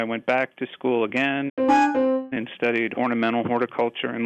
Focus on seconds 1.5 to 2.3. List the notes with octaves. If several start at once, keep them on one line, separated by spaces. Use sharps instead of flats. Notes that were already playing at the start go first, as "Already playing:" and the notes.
C4
D4 G#5
C4